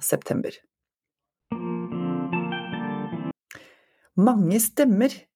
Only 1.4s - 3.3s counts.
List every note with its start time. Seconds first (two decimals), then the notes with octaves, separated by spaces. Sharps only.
1.52 F3 A#3
1.92 D3 F3 C4
2.33 F3 A5
2.36 A#3
2.52 G5
2.72 D3 G3 A#3 A5
3.12 E3 G3 C4